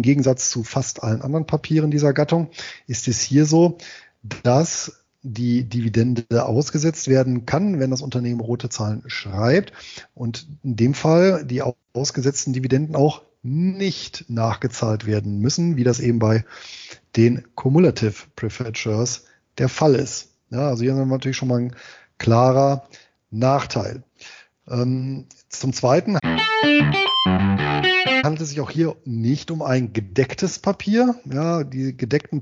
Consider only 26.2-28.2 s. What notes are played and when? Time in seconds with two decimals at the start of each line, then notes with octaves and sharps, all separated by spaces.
26.25 E2
26.39 A4
26.63 D4
26.80 D2
26.94 G4
27.07 C6
27.26 F#2
27.39 G2
27.58 D2
27.83 F#4
28.07 C4